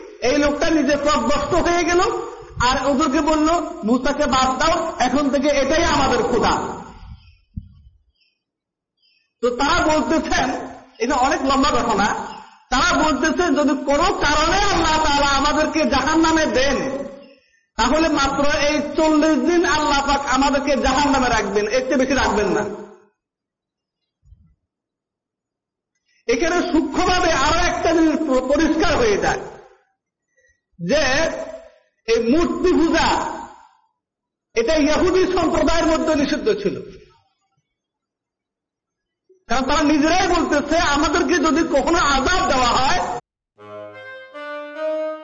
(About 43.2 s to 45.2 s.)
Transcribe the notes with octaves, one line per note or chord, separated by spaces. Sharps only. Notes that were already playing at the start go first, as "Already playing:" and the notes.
G#2
C5
D4
D#4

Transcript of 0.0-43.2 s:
এই লোকটা নিজে প্রদস্ত হয়ে গেল আর ওদেরকে বলল মুসাকে বাদ দাও, এখন থেকে এটাই আমাদের খোদা তো তারা বলতেছেন এটা অনেক লম্বা ঘটনা। তারা বলতেছে, যদি কোনো কারণে আল্লাহ তারা আমাদেরকে জাহান নামে দেন, তাহলে মাত্র এই চল্লিশ দিন আল্লাহ পাক আমাদেরকে জাহান নামে রাখবেন, এর চেয়ে বেশি রাখবেন না। এখানে সূক্ষ্মভাবে আরও একটা জিনিস পরিষ্কার হয়ে যায়, যে এই মূর্তি পূজা, এটা ইহুদি সম্প্রদায়ের মধ্যে নিষিদ্ধ ছিল। কারণ তারা নিজেরাই বলতেছে, আমাদেরকে যদি কখনো আজাদ দেওয়া হয়,